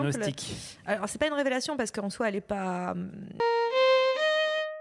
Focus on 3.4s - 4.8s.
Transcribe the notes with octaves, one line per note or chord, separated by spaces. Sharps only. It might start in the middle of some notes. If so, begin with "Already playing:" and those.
Already playing: A#4
C5
D#5